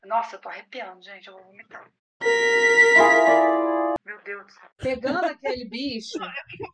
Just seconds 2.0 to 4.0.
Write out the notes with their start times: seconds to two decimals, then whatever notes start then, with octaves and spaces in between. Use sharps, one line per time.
2.23 A#4 B6
2.96 E4 F4 G#4
3.27 D5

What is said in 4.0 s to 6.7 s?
Meu Deus do céu. Pegando aquele bicho,